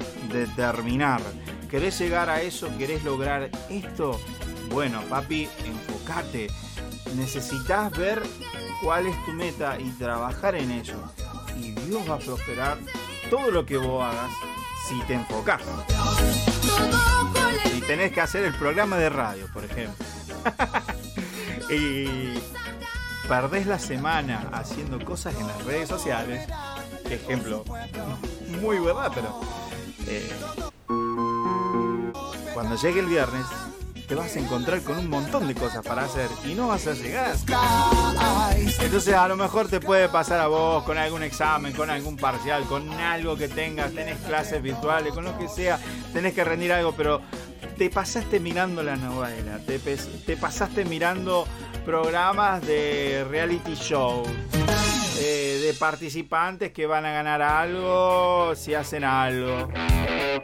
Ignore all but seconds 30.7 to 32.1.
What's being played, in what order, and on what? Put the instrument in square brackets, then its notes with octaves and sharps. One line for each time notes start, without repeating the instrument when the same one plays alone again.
[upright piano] A#2 [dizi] C#6
[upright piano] A#2 [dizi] C6
[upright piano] F#3
A#2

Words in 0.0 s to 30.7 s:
determinar. ¿Querés llegar a eso? ¿Querés lograr esto? Bueno, papi, enfocate. Necesitas ver cuál es tu meta y trabajar en ello. Y Dios va a prosperar todo lo que vos hagas si te enfocás. Si tenés que hacer el programa de radio, por ejemplo. y perdés la semana haciendo cosas en las redes sociales. Ejemplo, muy verdad, pero eh,